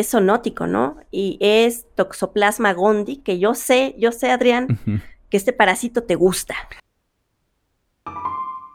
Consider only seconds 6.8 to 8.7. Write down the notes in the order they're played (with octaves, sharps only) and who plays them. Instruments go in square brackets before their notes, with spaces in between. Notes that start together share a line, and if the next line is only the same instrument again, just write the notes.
[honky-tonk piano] D6
B5
C6